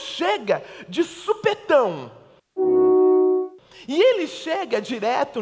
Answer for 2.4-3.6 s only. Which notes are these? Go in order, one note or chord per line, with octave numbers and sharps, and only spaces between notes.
F#2 E3 B3 D#4 F#4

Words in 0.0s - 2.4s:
chega de supetão.